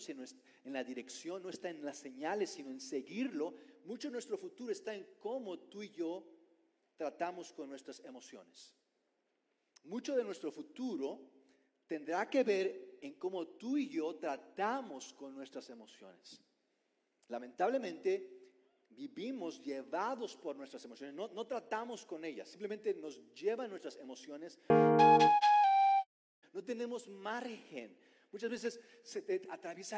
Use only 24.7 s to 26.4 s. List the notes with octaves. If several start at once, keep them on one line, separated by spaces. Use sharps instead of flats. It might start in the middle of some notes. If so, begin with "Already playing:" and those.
Already playing: D#3 A#3 G#4
G#5
G#5
G#5
G5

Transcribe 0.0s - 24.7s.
sino en la dirección, no está en las señales, sino en seguirlo. Mucho de nuestro futuro está en cómo tú y yo tratamos con nuestras emociones. Mucho de nuestro futuro tendrá que ver en cómo tú y yo tratamos con nuestras emociones. Lamentablemente, vivimos llevados por nuestras emociones, no, no, tratamos con ellas, simplemente nos llevan nuestras emociones,